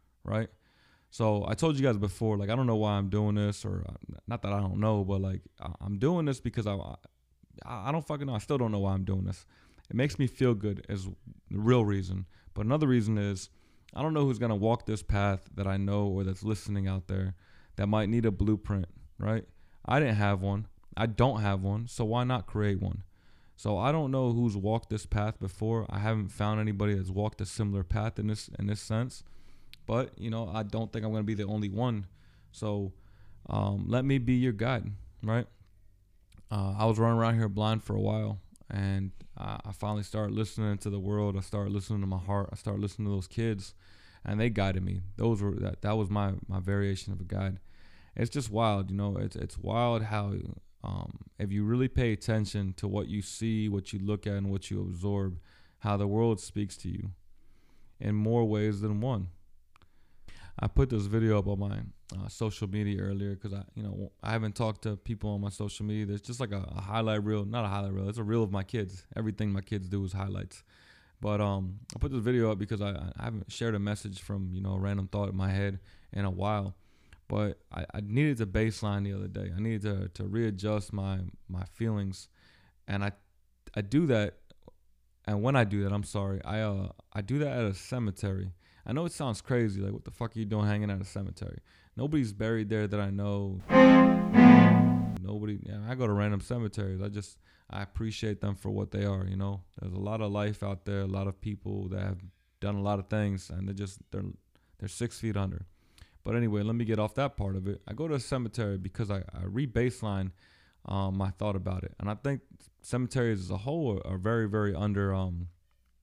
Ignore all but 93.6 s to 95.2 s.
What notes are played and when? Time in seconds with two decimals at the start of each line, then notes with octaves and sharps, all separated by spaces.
93.69 F3 G#3 C4
94.35 A2 F3 G#3 B3